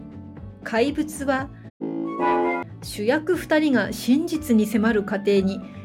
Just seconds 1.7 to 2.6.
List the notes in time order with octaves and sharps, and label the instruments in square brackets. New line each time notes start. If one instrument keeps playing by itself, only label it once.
[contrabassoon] A1
[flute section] C#6
[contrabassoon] F2 [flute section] D4 G#5 B5
[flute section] F5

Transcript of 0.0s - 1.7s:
怪物は